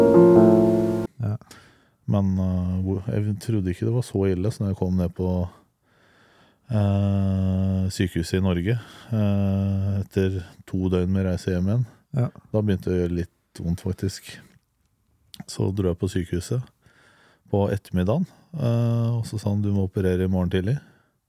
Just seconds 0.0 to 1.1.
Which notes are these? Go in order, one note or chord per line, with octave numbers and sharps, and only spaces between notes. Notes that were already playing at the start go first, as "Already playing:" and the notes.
Already playing: A2 F3 A#3 C#4
F3
A2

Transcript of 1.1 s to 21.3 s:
Ja. Men uh, jeg trodde ikke det var så ille, så når jeg kom ned på uh, sykehuset i Norge uh, etter to døgn med reise hjem igjen, Ja. da begynte det å gjøre litt vondt, faktisk. Så dro jeg på sykehuset på ettermiddagen, uh, og så sa han du må operere i morgen tidlig.